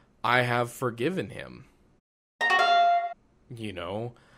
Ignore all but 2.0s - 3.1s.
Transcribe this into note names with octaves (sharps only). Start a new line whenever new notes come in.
A#5
F#4
F5